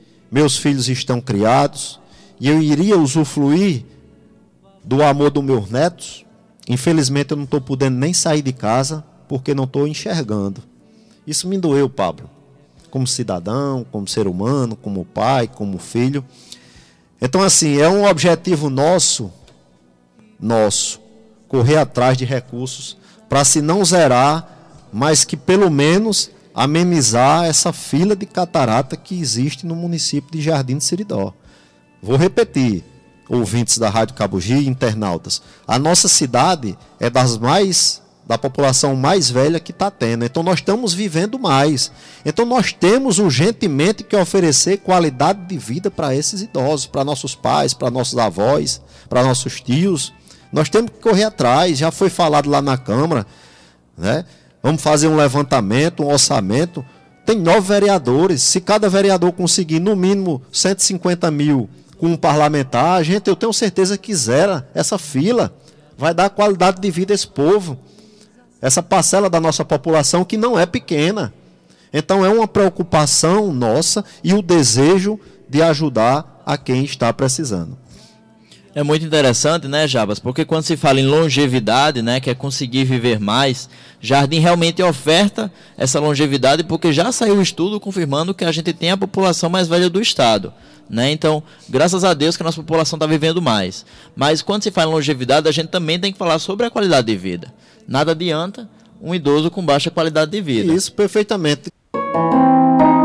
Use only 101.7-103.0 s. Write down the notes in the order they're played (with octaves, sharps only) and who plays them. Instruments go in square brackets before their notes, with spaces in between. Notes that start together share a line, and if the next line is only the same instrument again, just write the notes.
[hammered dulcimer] C#5
E3
C4
D#4